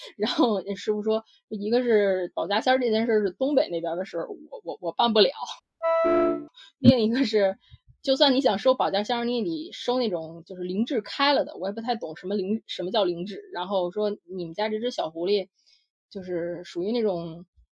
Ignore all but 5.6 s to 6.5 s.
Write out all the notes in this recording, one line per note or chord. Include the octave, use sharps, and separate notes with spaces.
E5 B5
D2 F4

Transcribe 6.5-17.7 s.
另一个是，就算你想收保家仙儿，你也得收那种就是灵智开了的，我也不太懂什么灵什么叫灵智。然后说你们家这只小狐狸，就是属于那种。